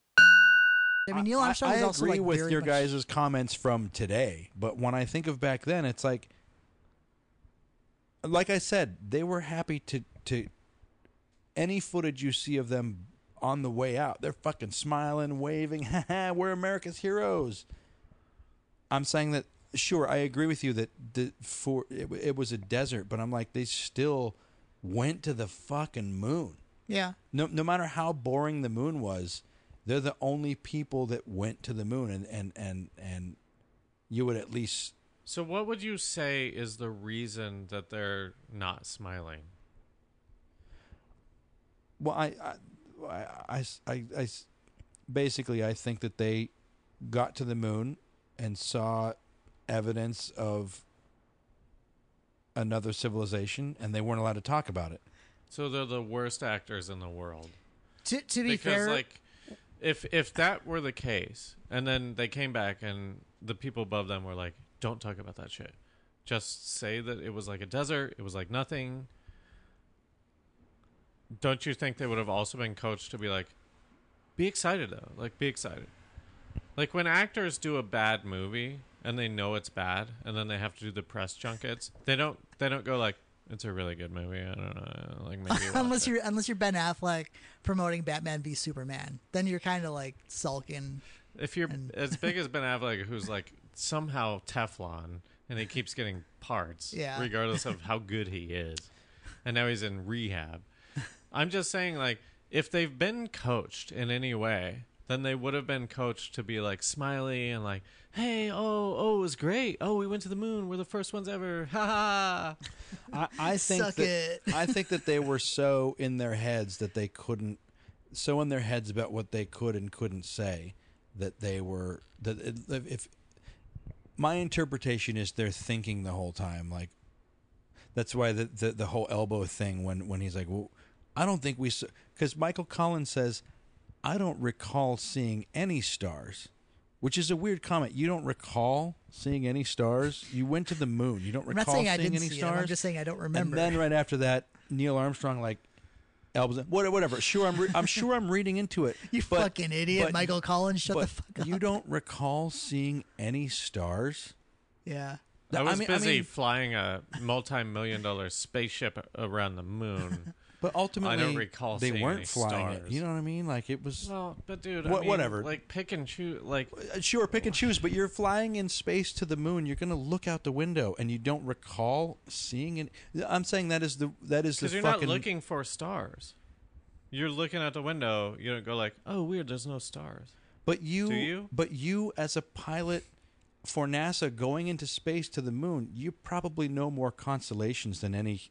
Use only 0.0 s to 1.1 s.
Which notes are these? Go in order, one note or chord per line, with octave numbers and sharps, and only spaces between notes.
F#6 G6 F7